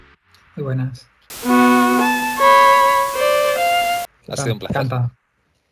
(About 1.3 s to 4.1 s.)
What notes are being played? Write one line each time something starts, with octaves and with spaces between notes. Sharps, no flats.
B3 F#4
A5
C#5 B5
C5 D5
F5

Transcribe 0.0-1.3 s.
Muy buenas.